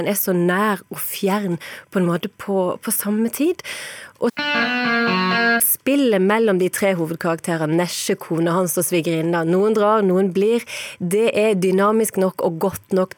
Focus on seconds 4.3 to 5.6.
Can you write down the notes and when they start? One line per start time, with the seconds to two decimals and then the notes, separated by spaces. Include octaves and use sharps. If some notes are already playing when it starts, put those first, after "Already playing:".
4.39 D4
4.54 A#3
4.61 B3
4.85 A#3
5.08 F#3
5.31 A#3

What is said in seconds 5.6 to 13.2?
spillet mellom de tre hovedkarakterene, Nesje, kona hans og svigerinna, noen drar, noen blir, det er dynamisk nok og godt nok